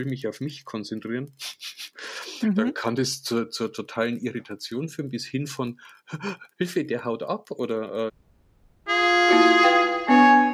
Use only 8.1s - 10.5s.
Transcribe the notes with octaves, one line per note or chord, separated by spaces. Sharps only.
F4 G#4
A#3 E4 F#4
B4 F5 G5
B3 D4 B4 C#5 G#5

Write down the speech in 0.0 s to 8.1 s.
mich auf mich konzentrieren, mhm. dann kann das zur, zur totalen Irritation führen, bis hin von Hilfe, der haut ab oder